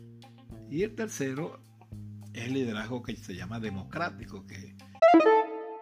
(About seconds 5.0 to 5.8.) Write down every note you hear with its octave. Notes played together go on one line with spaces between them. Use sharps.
E5
F5
E4
D#5
A4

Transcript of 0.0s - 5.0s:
Y el tercero es el liderazgo que se llama democrático, que,